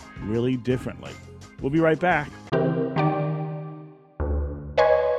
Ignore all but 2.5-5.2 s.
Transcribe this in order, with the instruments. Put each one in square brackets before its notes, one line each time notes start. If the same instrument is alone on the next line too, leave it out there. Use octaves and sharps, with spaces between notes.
[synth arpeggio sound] C#3 E3 C4 G4 A#4
D#3 G4 D5
D2
B4 C#5 D#5 G#5 C6 C#6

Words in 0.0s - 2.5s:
really differently? We'll be right back